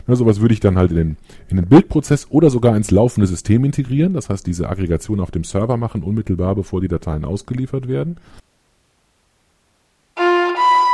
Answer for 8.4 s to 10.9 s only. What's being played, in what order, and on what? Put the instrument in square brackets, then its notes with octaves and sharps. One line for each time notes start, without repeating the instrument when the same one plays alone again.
[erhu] F4
B5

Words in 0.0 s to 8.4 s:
Na, sowas würde ich dann halt in den, in den Bildprozess oder sogar ins laufende System integrieren. Das heißt, diese Aggregation auf dem Server machen, unmittelbar bevor die Dateien ausgeliefert werden.